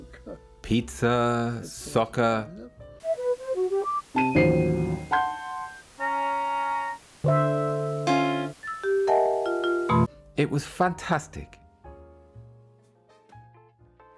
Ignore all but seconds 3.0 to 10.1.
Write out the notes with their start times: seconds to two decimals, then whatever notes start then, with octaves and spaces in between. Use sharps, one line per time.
3.03 E5
3.16 B4
3.38 C5
3.55 F#4
3.70 G4
3.84 D6
4.14 C3 A5 D#7
4.35 A1 D#2 F3 F#3 C5 C7
5.11 F#5 A5 C6 G6
6.00 C#4 A#5
7.24 D3 C5 E5
8.07 C#4 F4
8.63 E6 A6
8.84 G4
9.07 A#4 D#5 E5 F#5 G#5 A5
9.46 F4
9.64 F4
9.89 F2 B2 E3 A3 B5 C6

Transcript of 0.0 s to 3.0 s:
pizza, socca.